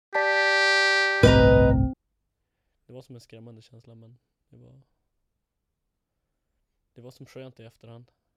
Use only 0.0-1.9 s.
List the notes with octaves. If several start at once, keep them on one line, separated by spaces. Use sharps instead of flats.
G4 D5 A5 B6
G1 C2 A2 C4 B4 D#5 A#5